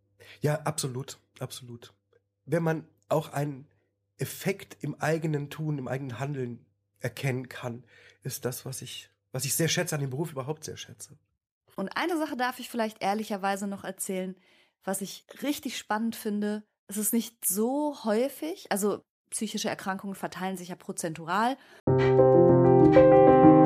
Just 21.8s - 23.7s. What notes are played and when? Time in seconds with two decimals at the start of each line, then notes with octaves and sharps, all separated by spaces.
21.87 C3
22.03 G4
22.19 C4
22.34 F3
22.49 C3
22.64 G4
22.81 D#3
22.96 C5
23.12 G4
23.27 C4
23.43 D#3